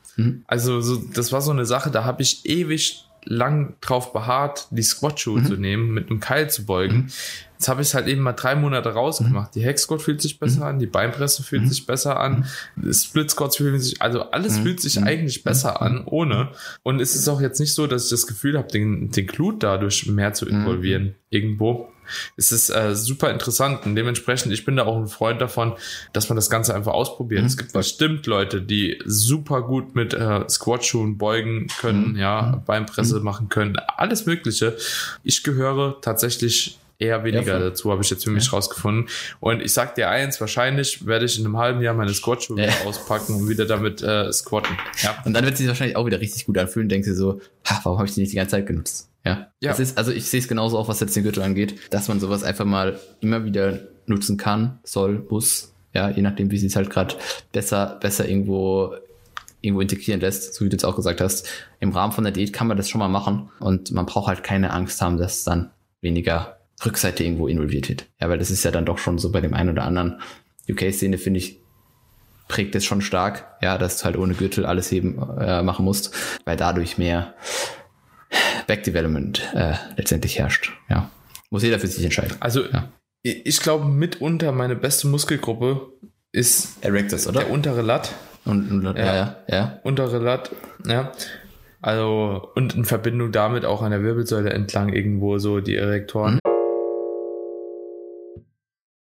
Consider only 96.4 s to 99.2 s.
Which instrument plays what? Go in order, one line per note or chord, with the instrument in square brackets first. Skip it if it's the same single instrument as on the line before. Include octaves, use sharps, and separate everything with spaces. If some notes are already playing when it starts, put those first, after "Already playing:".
[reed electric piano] F4 G#4 A#4 C#5 D5